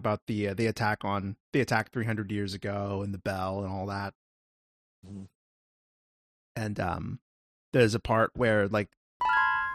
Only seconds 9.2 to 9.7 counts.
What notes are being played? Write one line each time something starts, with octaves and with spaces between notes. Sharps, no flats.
A5 B5 C6 F6 G#6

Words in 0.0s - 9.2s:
about the uh, the attack on the attack 300 years ago and the bell and all that. Mhm. And um, there's a part where like